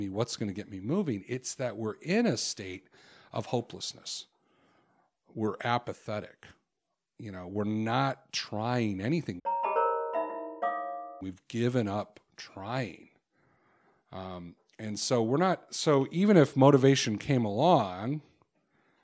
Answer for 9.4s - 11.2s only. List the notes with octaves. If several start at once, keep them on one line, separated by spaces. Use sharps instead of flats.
C#5 A#5
G4 G#4 D#5 G#5 A5 B5
A#4 C5 C#5 A#5
D#4 E5 B5
E4
C#5 F5 D6 D#6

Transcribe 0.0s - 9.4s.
me? What's going to get me moving? It's that we're in a state of hopelessness. We're apathetic. You know, we're not trying anything.